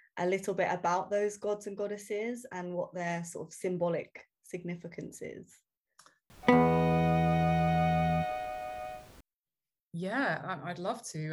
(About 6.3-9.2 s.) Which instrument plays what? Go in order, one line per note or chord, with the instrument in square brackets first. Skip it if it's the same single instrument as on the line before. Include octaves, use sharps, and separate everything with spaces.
[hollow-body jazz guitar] E2 B3 [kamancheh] D#5 F#5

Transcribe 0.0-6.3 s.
a little bit about those gods and goddesses and what their sort of symbolic significance is.